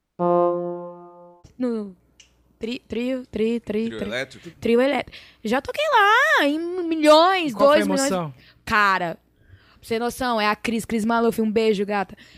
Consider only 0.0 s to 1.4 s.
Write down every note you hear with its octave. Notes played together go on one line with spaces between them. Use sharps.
F3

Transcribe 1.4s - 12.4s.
no tri, trio, tri, tri, tri, elétrico? trio elétrico. Já toquei lá em milhões, Qual foi a dois milhões. emoção? Cara, pra você ter noção, é a Cris, Cris Maluf, um beijo, gata.